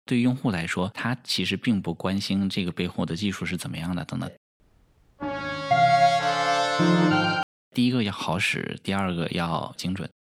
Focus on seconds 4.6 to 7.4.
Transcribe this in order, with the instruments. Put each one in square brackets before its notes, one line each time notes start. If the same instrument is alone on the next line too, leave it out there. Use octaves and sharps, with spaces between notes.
[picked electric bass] G#1 D#2 D4 [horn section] C#4 C#5
[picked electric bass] C3 E3 [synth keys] F5
[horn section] D4 A4 C5
[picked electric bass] D#3 C#4 [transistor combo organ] F3 D#4
[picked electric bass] G#2 [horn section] G5 [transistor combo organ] F6